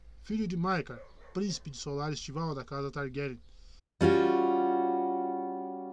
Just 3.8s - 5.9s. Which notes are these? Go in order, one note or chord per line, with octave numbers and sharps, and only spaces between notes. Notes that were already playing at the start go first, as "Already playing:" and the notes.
G3 C#4 F4 F#4